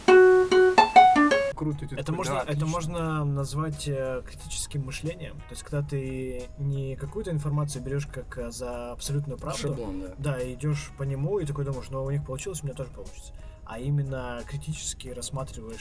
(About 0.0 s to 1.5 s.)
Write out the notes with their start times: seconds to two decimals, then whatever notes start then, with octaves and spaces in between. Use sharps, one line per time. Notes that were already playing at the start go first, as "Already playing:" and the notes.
0.08 F#4
0.51 F#4
0.78 A5
0.96 F#5
1.16 D4
1.31 C#5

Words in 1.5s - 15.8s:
круто. и Это такой, можно, «Да, это отлично». можно назвать э, критическим мышлением. То есть, когда ты не какую-то информацию берешь как э, за абсолютную правду, Шаблон, да. да, и идешь по нему и такой думаешь, ну у них получилось, у меня тоже получится. А именно критически рассматриваешь